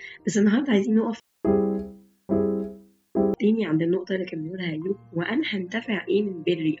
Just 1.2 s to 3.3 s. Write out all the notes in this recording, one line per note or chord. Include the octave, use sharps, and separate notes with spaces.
G3 C4 E4 G#4
G3 C4 E4 G#4
G3 C4 E4 G#4